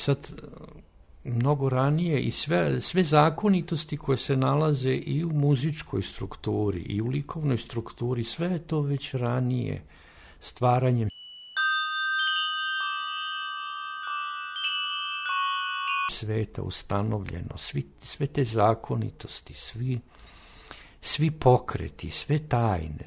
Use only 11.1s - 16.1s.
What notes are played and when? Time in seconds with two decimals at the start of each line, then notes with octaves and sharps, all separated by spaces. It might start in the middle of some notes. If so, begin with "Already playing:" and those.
Already playing: F#7
11.57 D#6 G6
12.19 G7
12.27 F#7
12.36 F7 G7
12.80 D6 G6
14.03 D6 F#6
14.56 G7
14.64 E7 F#7
15.26 C#6 F#6
15.87 D#7 F7